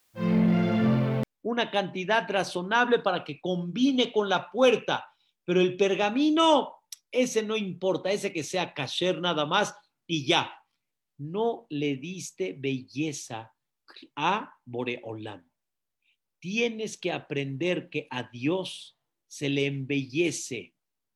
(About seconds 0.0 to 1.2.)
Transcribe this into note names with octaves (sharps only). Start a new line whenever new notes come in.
A2 F3 A3 C5
F5
C3 A3 D5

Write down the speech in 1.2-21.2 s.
una cantidad razonable para que combine con la puerta, pero el pergamino, ese no importa, ese que sea kasher nada más y ya. No le diste belleza a Boreolam. Tienes que aprender que a Dios se le embellece.